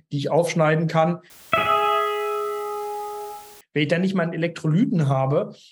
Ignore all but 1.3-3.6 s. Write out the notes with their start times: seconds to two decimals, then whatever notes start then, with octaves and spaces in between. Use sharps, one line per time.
1.53 G#4 E5